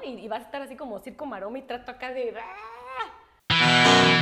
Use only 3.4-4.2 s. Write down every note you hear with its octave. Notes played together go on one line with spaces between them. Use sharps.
E3
B2
E3
F#2 F#3
E3